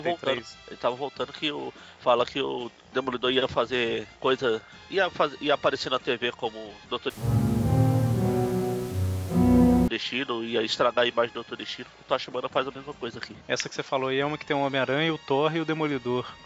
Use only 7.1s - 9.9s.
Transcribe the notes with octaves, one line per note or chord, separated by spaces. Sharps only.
G#1 C#2 F#2 A#2
D#2 A#2 C4
B2 F#3 G3
F#2
B1 F#2 F3 F#3 B3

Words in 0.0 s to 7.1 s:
voltando. Ele tava voltando que o. Fala que o Demolidor ia fazer coisa. Ia, fazer, ia aparecer na TV como Dr.